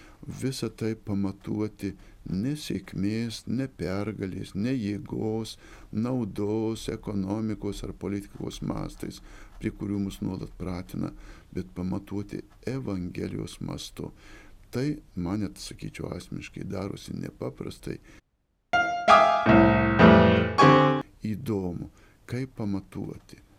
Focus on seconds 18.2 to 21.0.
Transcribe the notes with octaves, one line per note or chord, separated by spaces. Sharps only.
F5
E5 F5 G5 G#5 D6 D#6
C2 A2
F2 A2 E3 G3 A3
D3 C4 G4 G#5 C#6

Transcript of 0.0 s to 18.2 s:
visą tai pamatuoti nesėkmės, nepergalės, ne jėgos, naudos, ekonomikos ar politikos mastais, prie kurių mus nuolat pratina, bet pamatuoti Evangelijos mastu. Tai, man net sakyčiau, asmeniškai darosi nepaprastai